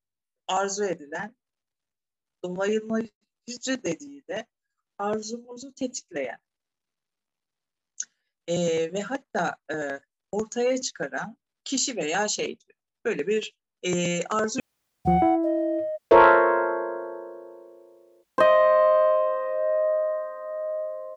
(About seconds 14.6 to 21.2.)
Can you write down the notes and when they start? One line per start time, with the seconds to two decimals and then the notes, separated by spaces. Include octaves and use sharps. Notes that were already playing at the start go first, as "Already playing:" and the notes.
15.05 D#2 F3 F#5
15.22 E4
15.43 D#5
16.11 F4 A4 A#4 C5 C#5 E5
18.38 C5 D#5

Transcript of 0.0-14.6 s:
arzu edilen. Dolayımlayıcı dediği de arzumuzu tetikleyen. E, ve hatta e, ortaya çıkaran kişi veya şey diyor. Böyle bir e, arzu